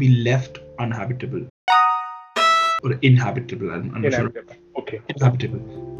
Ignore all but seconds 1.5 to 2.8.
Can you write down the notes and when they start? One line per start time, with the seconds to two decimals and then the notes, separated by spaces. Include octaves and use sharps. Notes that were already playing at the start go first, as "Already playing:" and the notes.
1.68 F#5 A#5 D#6
2.36 E5